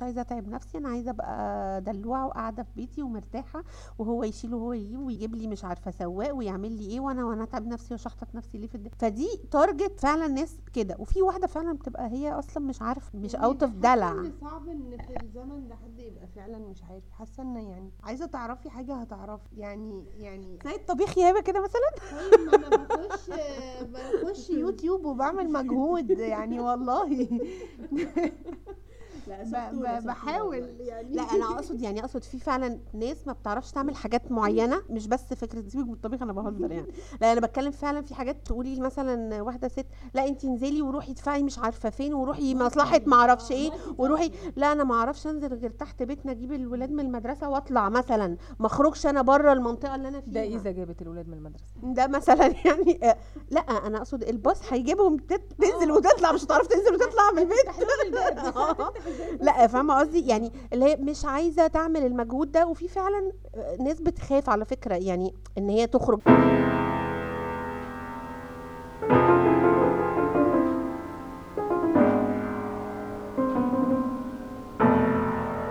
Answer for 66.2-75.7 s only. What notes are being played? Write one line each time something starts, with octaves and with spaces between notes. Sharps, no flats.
E2 C3 G#3 C4 E4 F4 A4
A4
F2 C3 F3 G#4 B4
F4 A4
E4 G#4
F4 A4
C5
G#4 B4
G#4 B4
F4 A4
D4 F4
F4
C4 E4
G#4
F4
E4
G#1 G#2 G#3 B3 D4
C4
B3
C4
B3
C4
F1 E2 B2 A3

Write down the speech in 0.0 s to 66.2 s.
عايزة أتعب نفسي أنا عايزة أبقى دلوعة وقاعدة في بيتي ومرتاحة وهو يشيل وهو يجيب ويجيب لي مش عارفة سواق ويعمل لي إيه وأنا وأنا أتعب نفسي واشحطط نفسي ليه في الدنيا فدي target فعلا ناس كده. وفي واحدة فعلا بتبقى هي أصلا مش عارف مش out of دلع. صعب إن في الزمن ده حد يبقى فعلا مش عارف. حاسة إن يعني عايزة تعرفي حاجة هتعرفي يعني يعني زي الطبيخ يابا كده مثلا؟ طيب ما أنا بخش بخش يوتيوب وبعمل مجهود يعني والله. ب- بحاول. يعني لا أنا أقصد يعني أقصد في فعلا ناس ما بتعرفش تعمل حاجات معينة مش بس فكرة سيبك من الطبيخ أنا بهزر يعني. لا أنا بتكلم فعلا في حاجات تقولي مثلا واحدة ست لا انت انزلي وروحي ادفعي مش عارفة فين وروحي مصلحة ما أعرفش إيه وروحي لا أنا ما أعرفش أنزل غير تحت بيتنا أجيب الولاد من المدرسة وأطلع مثلا. ما أخرجش أنا بره المنطقة اللي أنا فيها. ده إذا جابت الولاد من المدرسة. ده مثلا يعني آه، لا أنا أقصد الباص هيجيبهم تت- تنزل وتطلع مش هتعرف تنزل وتطلع من البيت. لا فاهمة قصدي؟ يعني اللي هي مش عايزة تعمل المجهود ده وفي فعلا آه، ناس بتخاف على فكرة يعني إن هي تخرج